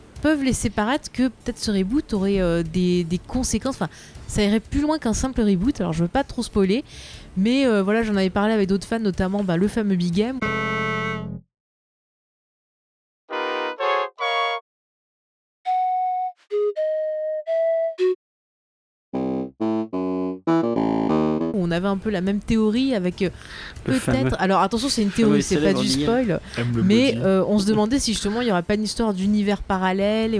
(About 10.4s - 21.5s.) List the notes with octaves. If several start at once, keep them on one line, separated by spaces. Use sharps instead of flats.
F1 G#3 A3
B3 D#4 F4 G4 A#4 B4
F#4 G#4 A4 C5 C#5
A#4 C#5 D#5 F5 B5 C#6
F#5
G#4
D#5
E5
F#4
C2
A2
F#2
E3
A#2
A1
D#2
E2